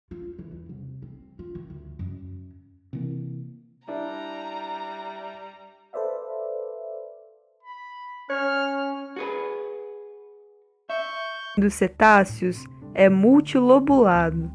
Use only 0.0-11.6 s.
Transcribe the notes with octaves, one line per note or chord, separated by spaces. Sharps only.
F4
E3
E2
C2
C4
F4
D#3
D2
F#2
C3 E3 A#3
G3 D4 E4 A#5
A4 B4 C5 D5 E5 F5
B5
C#4 C#5 F6
F#4 G#4 B4
E5 C#6 G6